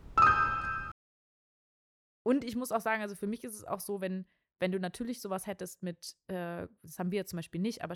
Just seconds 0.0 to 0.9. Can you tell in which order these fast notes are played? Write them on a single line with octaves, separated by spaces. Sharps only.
E6 D#6 G6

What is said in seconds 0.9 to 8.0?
Und ich muss auch sagen, also für mich ist es auch so, wenn, wenn du natürlich sowas hättest mit, äh, das haben wir jetzt zum Beispiel nicht, aber